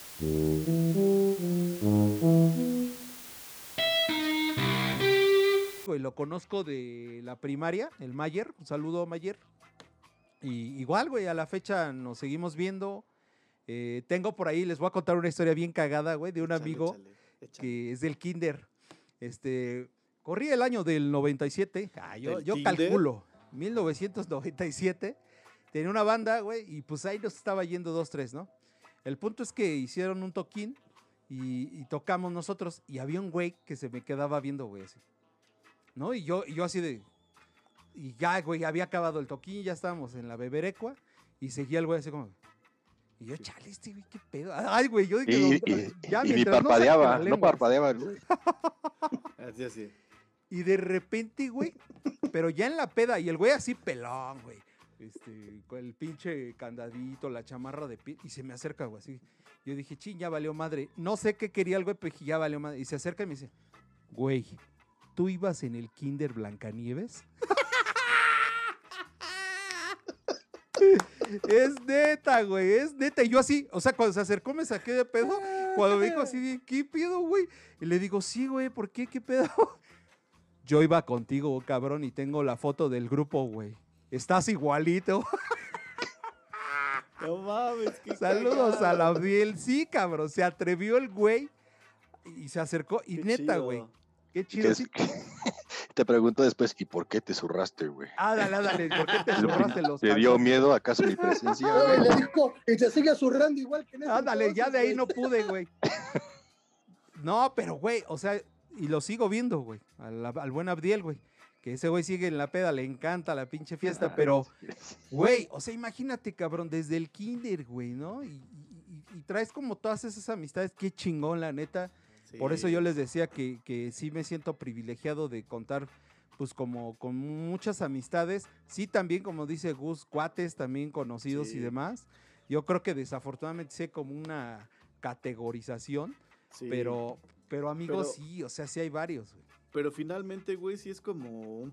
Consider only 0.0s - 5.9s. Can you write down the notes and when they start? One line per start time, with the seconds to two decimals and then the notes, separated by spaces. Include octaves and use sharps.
0.21 D#2
0.65 E3
0.95 G3
1.39 F3
1.82 G#2
2.22 E3
2.56 B3
3.79 E5
4.10 D#4
4.57 C2
5.00 G4